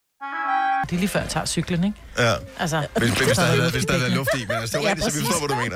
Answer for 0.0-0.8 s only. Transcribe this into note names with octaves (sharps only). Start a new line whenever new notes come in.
C#4 G#5
E4
C#4 G5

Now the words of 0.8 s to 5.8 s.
Det er lige før, jeg tager cyklen, ikke? Ja. Altså, Hvis, hvis, der havde, hvis der havde Ja, luft i, men altså, det er Ja, rigtigt, så vi forstår, hvad du mener.